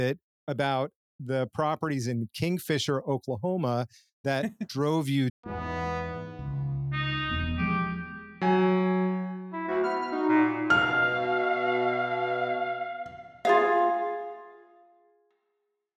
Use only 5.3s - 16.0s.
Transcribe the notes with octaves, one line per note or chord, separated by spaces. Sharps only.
E2 G#2 B3
C#2
D#4
E1 E2 B3
F3 G#3 G4
F#3 G#5
E4
D2 F#4
B3 F6
F6
D#4 F#4
A#2
B2 F5 F6
F4 G#4 F5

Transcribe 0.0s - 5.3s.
it about the properties in Kingfisher, Oklahoma that drove you